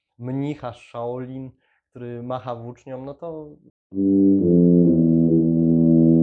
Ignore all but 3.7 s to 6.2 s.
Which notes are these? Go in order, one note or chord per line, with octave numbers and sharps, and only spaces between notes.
G2
F2
E2
E2